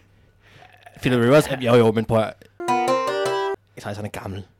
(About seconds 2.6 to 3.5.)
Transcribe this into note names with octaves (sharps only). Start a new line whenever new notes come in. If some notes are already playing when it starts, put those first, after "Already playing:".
Already playing: F4
B3 A#4
C4
D4 G4
E4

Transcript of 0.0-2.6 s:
Philip Rivers, jo jo, men prøv at